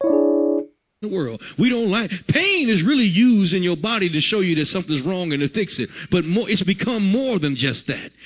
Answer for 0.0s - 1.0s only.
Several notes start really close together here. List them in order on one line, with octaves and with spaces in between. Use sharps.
C#5 E4 D5 D4 G#4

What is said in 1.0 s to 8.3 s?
the world. We don't like pain is really used in your body to show you that something's wrong and to fix it. But more, it's become more than just that.